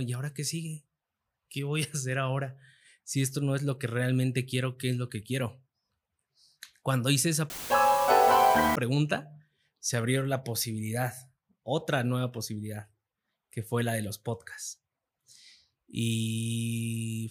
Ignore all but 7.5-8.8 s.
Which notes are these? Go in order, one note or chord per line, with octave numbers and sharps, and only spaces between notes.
C5 C#5 G#5 B5 D6 E6
G4 A4 B4 E5 F#5
C5 E5 F#5 G5 B5 C6
D#2 G6 B6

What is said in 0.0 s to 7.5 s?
¿y ahora qué sigue? ¿Qué voy a hacer ahora? Si esto no es lo que realmente quiero, ¿qué es lo que quiero? Cuando hice esa